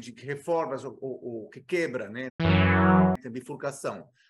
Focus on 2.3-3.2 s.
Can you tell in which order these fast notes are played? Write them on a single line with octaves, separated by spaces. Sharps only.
E3 F#2 F#3